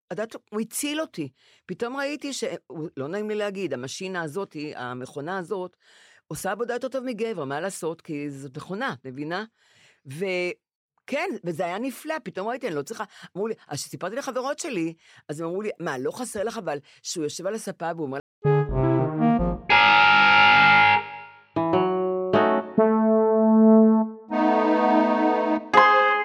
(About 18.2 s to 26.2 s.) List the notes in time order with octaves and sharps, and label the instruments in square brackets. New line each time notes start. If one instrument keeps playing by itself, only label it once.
[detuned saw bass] D3 [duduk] G#4
[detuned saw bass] G1 [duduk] C3
[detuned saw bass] E4
D#3
[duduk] A#3
[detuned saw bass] G#1 [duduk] F3
[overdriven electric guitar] G#4 A#4
[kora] E3
F#3
A3 C#4 D#4 F#4
[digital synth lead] A3
[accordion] A3 B3 D#4
[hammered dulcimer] G#4 C6 [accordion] C5